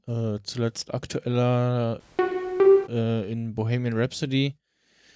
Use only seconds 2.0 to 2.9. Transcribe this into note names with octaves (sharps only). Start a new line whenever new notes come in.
F#4
G4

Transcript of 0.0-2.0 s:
äh, zuletzt aktueller